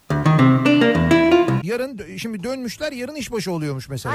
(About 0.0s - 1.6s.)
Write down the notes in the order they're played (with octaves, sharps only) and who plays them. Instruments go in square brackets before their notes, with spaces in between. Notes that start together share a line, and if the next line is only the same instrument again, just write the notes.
[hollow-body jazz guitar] D2
D#3
C3
D4
A#3
E2
E4
F4
C2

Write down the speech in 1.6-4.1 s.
Yarın şimdi dönmüşler yarın işbaşı oluyormuş mesela.